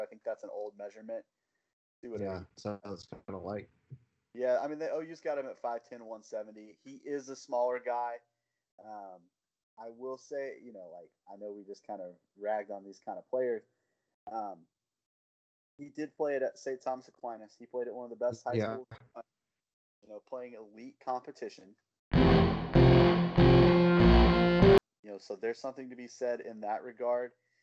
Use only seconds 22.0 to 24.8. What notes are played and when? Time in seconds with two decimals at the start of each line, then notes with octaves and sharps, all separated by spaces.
22.13 F1 E2 C3
22.75 C2 C3 F3
23.38 C2 C3 F3
24.00 A#1 A#2
24.62 A#2 G3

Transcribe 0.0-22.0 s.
I think that's an old measurement. See what Yeah, sounds kind of light. Yeah, I mean, the OU's got him at 5'10", 170. He is a smaller guy. Um, I will say, you know, like, I know we just kind of ragged on these kind of players. Um, he did play it at St. Thomas Aquinas. He played at one of the best high Yeah. schools, you know, playing elite competition.